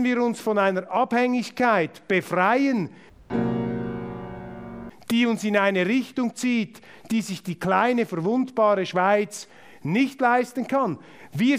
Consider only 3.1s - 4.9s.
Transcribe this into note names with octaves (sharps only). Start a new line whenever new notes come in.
C2 A#2 F#3 A#3